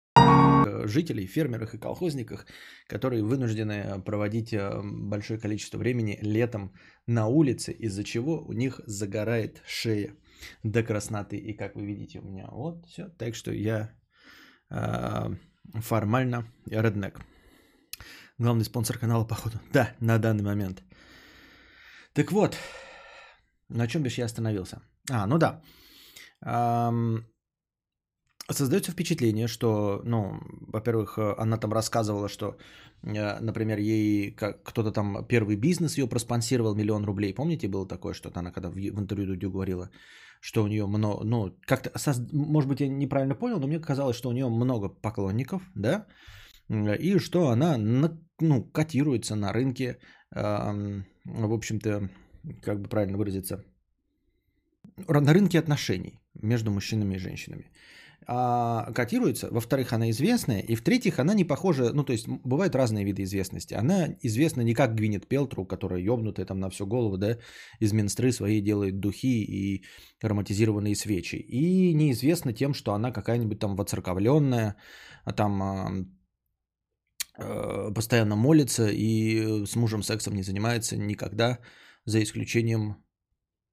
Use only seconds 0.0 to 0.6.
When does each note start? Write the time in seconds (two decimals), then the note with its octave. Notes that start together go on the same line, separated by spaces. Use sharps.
0.16 C#2 C#3 F3 A#3 A#5
0.28 C#6
0.39 C#6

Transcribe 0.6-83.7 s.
жителей, фермерах и колхозниках, которые вынуждены проводить э, большое количество времени летом на улице, из-за чего у них загорает шея до красноты. И как вы видите, у меня вот все. Так что я э, формально реднек. Главный спонсор канала, походу. Да, на данный момент. Так вот, на чем бишь я остановился? А, ну да. Создается впечатление, что, ну, во-первых, э, она там рассказывала, что, э, например, ей как кто-то там первый бизнес ее проспонсировал миллион рублей. Помните, было такое, что она когда в, интервью Дудю говорила, что у нее много, ну, как-то, может быть, я неправильно понял, но мне казалось, что у нее много поклонников, да, и что она, ну, котируется на рынке в общем-то, как бы правильно выразиться, на рынке отношений между мужчинами и женщинами. А, котируется, во-вторых, она известная, и в-третьих, она не похожа, ну, то есть бывают разные виды известности. Она известна не как Гвинет Пелтру, которая ёбнутая там на всю голову, да, из менстры своей делает духи и ароматизированные свечи. И неизвестна тем, что она какая-нибудь там воцерковленная, а там э, постоянно молится и с мужем сексом не занимается никогда, за исключением